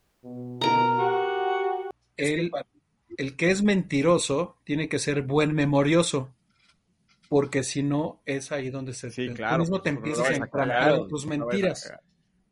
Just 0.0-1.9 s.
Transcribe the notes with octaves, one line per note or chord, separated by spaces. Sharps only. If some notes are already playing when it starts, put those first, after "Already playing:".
B2
B2 A#4 A#5
F#4 G4